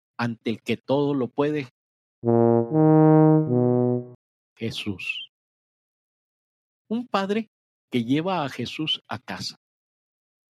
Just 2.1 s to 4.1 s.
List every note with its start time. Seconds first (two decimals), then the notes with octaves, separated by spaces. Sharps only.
2.24 A#2
2.72 D#3
3.48 B2